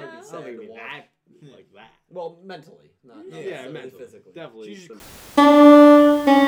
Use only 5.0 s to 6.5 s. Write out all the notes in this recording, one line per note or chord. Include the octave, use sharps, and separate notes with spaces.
D4
C#4